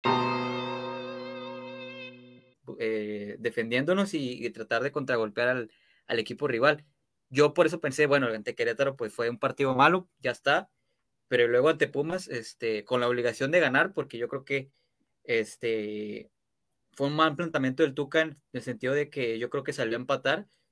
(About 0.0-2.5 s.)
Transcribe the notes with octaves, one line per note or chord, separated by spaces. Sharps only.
G#1 D2 B2 G4 C5 A#5 C6 D#6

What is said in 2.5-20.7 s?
eh, defendiéndonos y, tratar de contragolpear al, al, equipo rival. Yo por eso pensé, bueno, ante Querétaro pues fue un partido malo, ya está, pero luego ante Pumas, este, con la obligación de ganar, porque yo creo que este, fue un mal planteamiento del Tuca en el sentido de que yo creo que salió a empatar,